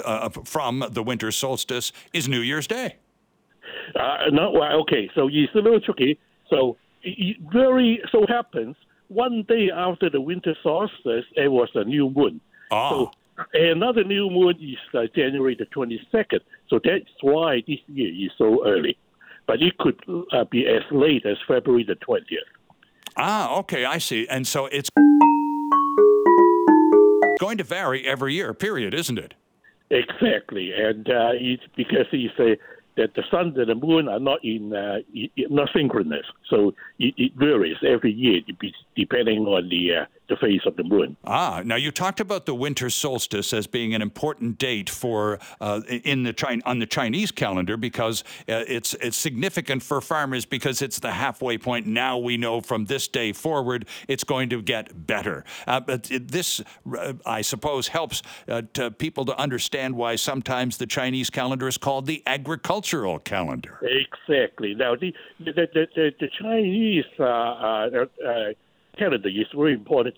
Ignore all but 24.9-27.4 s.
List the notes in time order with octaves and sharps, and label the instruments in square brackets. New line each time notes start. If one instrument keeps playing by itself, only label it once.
[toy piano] D4
A#5
C#6
G#4
F4
F4
D#4
G#4
F5